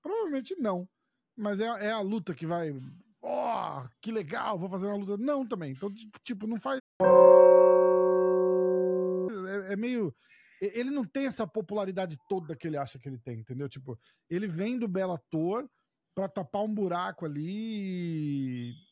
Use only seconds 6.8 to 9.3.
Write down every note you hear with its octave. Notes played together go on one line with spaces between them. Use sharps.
F#3 C5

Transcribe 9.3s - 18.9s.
é, é meio ele não tem essa popularidade toda que ele acha que ele tem, entendeu? Tipo, ele vem do Bellator para tapar um buraco ali e,